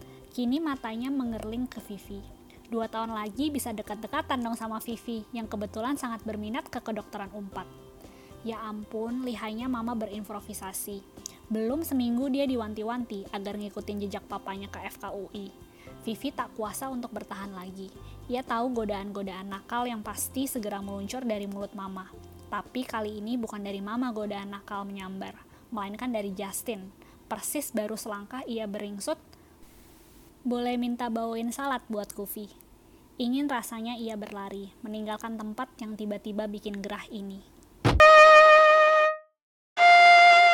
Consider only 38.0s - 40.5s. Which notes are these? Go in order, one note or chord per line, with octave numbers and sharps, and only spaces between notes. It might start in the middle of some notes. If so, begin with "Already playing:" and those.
Already playing: D#5
F5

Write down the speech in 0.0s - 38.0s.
Kini matanya mengerling ke Vivi. Dua tahun lagi bisa dekat-dekatan dong sama Vivi, yang kebetulan sangat berminat ke kedokteran umpat. Ya ampun, lihainya mama berimprovisasi. Belum seminggu dia diwanti-wanti agar ngikutin jejak papanya ke FKUI. Vivi tak kuasa untuk bertahan lagi. Ia tahu godaan-godaan nakal yang pasti segera meluncur dari mulut mama. Tapi kali ini bukan dari mama godaan nakal menyambar, melainkan dari Justin. Persis baru selangkah ia beringsut boleh minta bawain salad buat Kufi. Ingin rasanya ia berlari, meninggalkan tempat yang tiba-tiba bikin gerah ini.